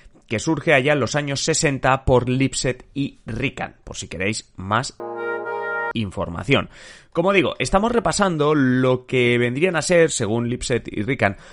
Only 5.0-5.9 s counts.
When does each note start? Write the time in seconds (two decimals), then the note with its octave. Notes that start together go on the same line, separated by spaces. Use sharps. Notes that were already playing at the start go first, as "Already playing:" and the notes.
Already playing: A#2 G#3
5.16 A#4
5.45 A#2 G#3 A#4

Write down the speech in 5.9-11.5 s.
información. Como digo, estamos repasando lo que vendrían a ser, según Lipset y Rickan,